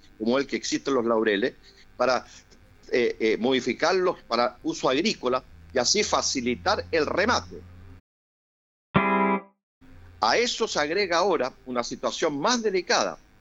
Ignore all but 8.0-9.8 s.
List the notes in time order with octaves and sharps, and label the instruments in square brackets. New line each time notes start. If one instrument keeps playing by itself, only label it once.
[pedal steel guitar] G3 C4 E4 G#4